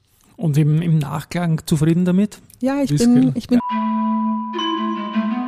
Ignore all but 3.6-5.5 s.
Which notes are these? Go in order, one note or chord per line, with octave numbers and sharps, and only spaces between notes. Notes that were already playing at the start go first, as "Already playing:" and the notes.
Already playing: B5
A3
F4
E4 C6
A3
G#3
A3
B3